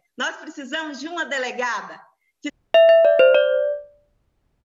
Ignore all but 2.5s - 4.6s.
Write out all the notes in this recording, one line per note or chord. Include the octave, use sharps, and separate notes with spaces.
E5
E5
D5
C5
D5